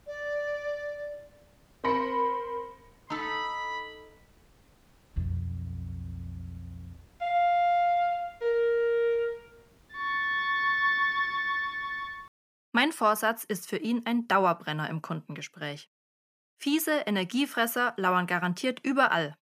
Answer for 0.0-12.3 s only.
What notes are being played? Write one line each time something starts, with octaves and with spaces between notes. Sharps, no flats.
D5
C4 A#4 C5 B5 A#6 C#7
D#4 A4 B5
B1 F2
F5
A#4
C#6 A6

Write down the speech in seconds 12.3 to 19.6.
Mein Vorsatz ist für ihn ein Dauerbrenner im Kundengespräch. Fiese Energiefresser lauern garantiert überall.